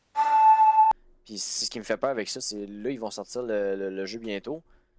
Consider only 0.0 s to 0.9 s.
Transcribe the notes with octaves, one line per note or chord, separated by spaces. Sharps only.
A5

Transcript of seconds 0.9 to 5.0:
Puis c'est ce qui me fait peur avec ça, c'est là, ils vont sortir le, le- le jeu bientôt.